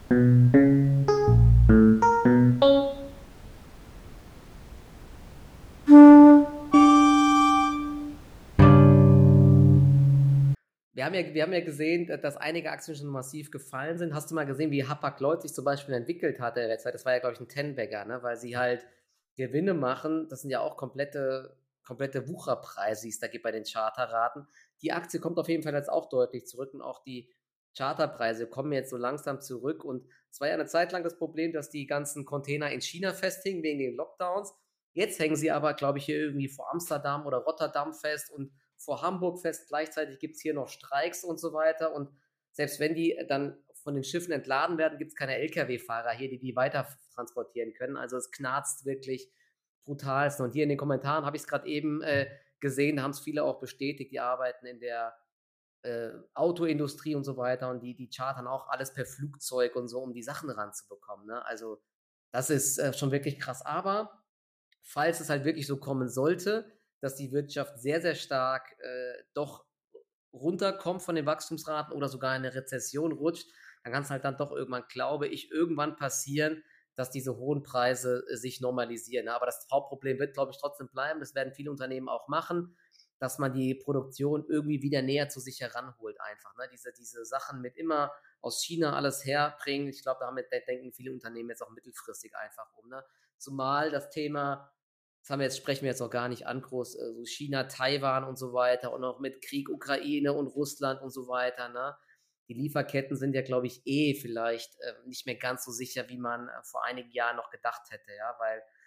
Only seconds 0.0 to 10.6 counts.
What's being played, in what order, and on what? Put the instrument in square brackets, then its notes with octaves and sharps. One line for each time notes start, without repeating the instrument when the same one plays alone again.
[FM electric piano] B2
C#3
G#4
A#1
A2
A#4
B2
C#4
[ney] D4
[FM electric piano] D4 [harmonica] G5 D6
[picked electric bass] G2 [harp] C#3 D4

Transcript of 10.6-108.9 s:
Wir haben, ja, wir haben ja gesehen, dass einige Aktien schon massiv gefallen sind. Hast du mal gesehen, wie Hapag-Lloyd sich zum Beispiel entwickelt hat in der Zeit? Das war ja, glaube ich, ein Tenbagger, ne? weil sie halt Gewinne machen. Das sind ja auch komplette, komplette Wucherpreise, die es da gibt bei den Charterraten. Die Aktie kommt auf jeden Fall jetzt auch deutlich zurück und auch die Charterpreise kommen jetzt so langsam zurück. Und es war ja eine Zeit lang das Problem, dass die ganzen Container in China festhingen wegen den Lockdowns. Jetzt hängen sie aber, glaube ich, hier irgendwie vor Amsterdam oder Rotterdam fest und vor Hamburg fest. Gleichzeitig gibt es hier noch Streiks und so weiter. Und selbst wenn die dann von den Schiffen entladen werden, gibt es keine Lkw-Fahrer hier, die die weiter transportieren können. Also es knarzt wirklich brutalst. Und hier in den Kommentaren habe ich es gerade eben äh, gesehen, haben es viele auch bestätigt, die arbeiten in der äh, Autoindustrie und so weiter und die, die chartern auch alles per Flugzeug und so, um die Sachen ranzubekommen. Ne? Also das ist äh, schon wirklich krass. Aber falls es halt wirklich so kommen sollte, dass die Wirtschaft sehr, sehr stark äh, doch runterkommt von den Wachstumsraten oder sogar in eine Rezession rutscht, dann kann es halt dann doch irgendwann, glaube ich, irgendwann passieren, dass diese hohen Preise äh, sich normalisieren. Aber das Hauptproblem wird, glaube ich, trotzdem bleiben. Das werden viele Unternehmen auch machen, dass man die Produktion irgendwie wieder näher zu sich heranholt einfach. Ne? Diese, diese Sachen mit immer aus China alles herbringen. Ich glaube, damit denken viele Unternehmen jetzt auch mittelfristig einfach um. Ne? Zumal das Thema das haben wir jetzt, sprechen wir jetzt noch gar nicht an, groß, äh, so China, Taiwan und so weiter und auch mit Krieg Ukraine und Russland und so weiter, ne? Die Lieferketten sind ja, glaube ich, eh vielleicht äh, nicht mehr ganz so sicher, wie man äh, vor einigen Jahren noch gedacht hätte, ja, weil